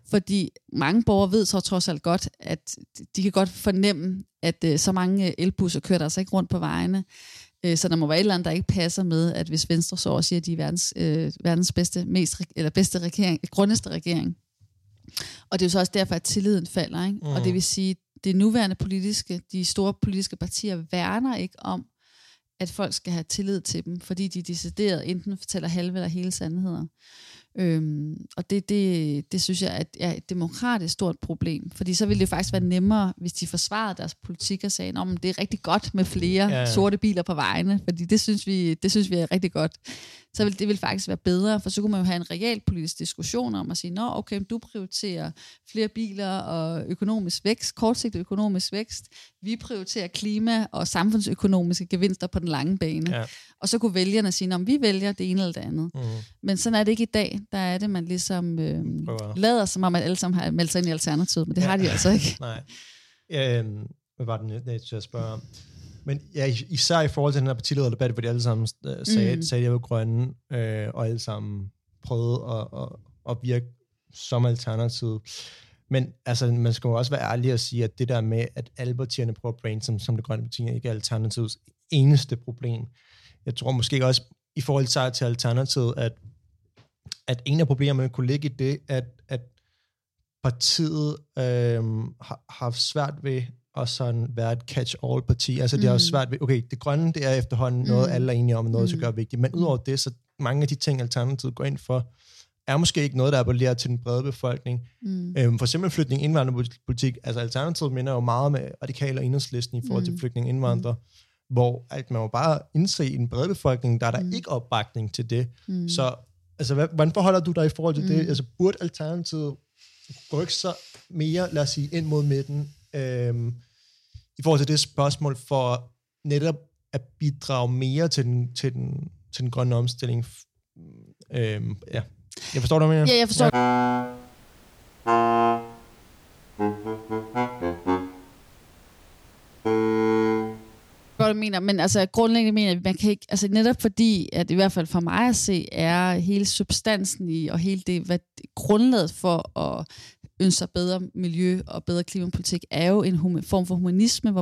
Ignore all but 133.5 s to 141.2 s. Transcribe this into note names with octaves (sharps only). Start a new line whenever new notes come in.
B2
A#2
G#2
A2
A2
B2
F2
F#2
A2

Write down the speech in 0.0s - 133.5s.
Fordi mange borgere ved så trods alt godt, at de kan godt fornemme, at uh, så mange elbusser kører der altså ikke rundt på vejene. Uh, så der må være et eller andet, der ikke passer med, at hvis Venstre så siger, at de er verdens, uh, verdens bedste, mest, eller bedste regering, grundeste regering, og det er jo så også derfor, at tilliden falder. Ikke? Mm. Og det vil sige, det nuværende politiske, de store politiske partier værner ikke om, at folk skal have tillid til dem, fordi de decideret enten fortæller halve eller hele sandheder. Øhm, og det, det, det synes jeg er, er et demokratisk stort problem, fordi så ville det faktisk være nemmere, hvis de forsvarede deres politik og sagde, at det er rigtig godt med flere ja, ja. sorte biler på vejene, fordi det synes vi, det synes vi er rigtig godt så vil det vil faktisk være bedre, for så kunne man jo have en real politisk diskussion om at sige, nå okay, du prioriterer flere biler og økonomisk vækst, kortsigtet økonomisk vækst, vi prioriterer klima og samfundsøkonomiske gevinster på den lange bane. Ja. Og så kunne vælgerne sige, om vi vælger det ene eller det andet. Mm. Men sådan er det ikke i dag. Der er det, man ligesom øh, lader som om, at alle sammen har meldt sig ind i Alternativet, men det ja. har de altså ikke. Nej. Øhm, hvad var det, jeg, jeg spørge om? Men ja, især i forhold til den her partilederdebat, hvor de alle sammen øh, sagde, mm. sagde at jeg var grønne, øh, og alle sammen prøvede at, at, at virke som alternativ. Men altså, man skal jo også være ærlig og sige, at det der med, at alle partierne prøver at brand som, det grønne parti, ikke er alternativets eneste problem. Jeg tror måske også, i forhold til alternativet, at, at en af problemerne kunne ligge i det, at, at partiet øh, har, haft svært ved og sådan være et catch-all-parti. Altså, mm. det er jo mm. svært ved, okay, det grønne, det er efterhånden noget, mm. alle er enige om, noget, mm. så gør vigtigt. Men udover det, så mange af de ting, Alternativet går ind for, er måske ikke noget, der appellerer til den brede befolkning. Mm. Øhm, for eksempel flygtning indvandrerpolitik, altså Alternativet minder jo meget med radikale og enhedslisten i forhold til Mm. flygtning indvandrere, hvor at man må bare indse i den brede befolkning, der er der Mm. ikke opbakning til det. Mm. Så altså, hvad, hvordan forholder du dig i forhold til mm. det? Altså, burde Alternativet rykke sig mere, lad os sige, ind mod midten, øhm, i forhold til det spørgsmål, for netop at bidrage mere til den, til den, til den grønne omstilling? Øhm, ja. Jeg forstår, hvad du mener. Ja, jeg forstår ja.